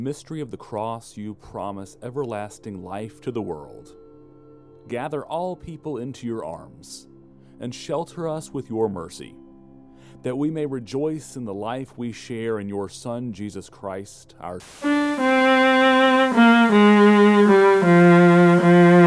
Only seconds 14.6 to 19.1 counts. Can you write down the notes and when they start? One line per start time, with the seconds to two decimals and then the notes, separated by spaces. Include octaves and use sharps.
14.83 D4
15.21 C4
16.35 A#3
16.72 G#3
17.48 G3
17.85 F3
18.61 F3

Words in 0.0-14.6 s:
mystery of the cross, you promise everlasting life to the world. Gather all people into your arms and shelter us with your mercy, that we may rejoice in the life we share in your Son, Jesus Christ, our